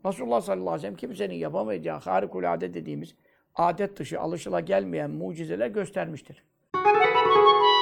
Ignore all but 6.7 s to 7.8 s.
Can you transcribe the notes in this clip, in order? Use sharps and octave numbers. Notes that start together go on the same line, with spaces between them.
F#4
G#4 G#5
A4
F#5
B4
A4 B5
F#4 C#6
G#4
C#6
B5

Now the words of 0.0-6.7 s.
Resulullah sallallahu aleyhi ve sellem kimsenin yapamayacağı harikulade dediğimiz adet dışı, alışıla gelmeyen mucizeler göstermiştir.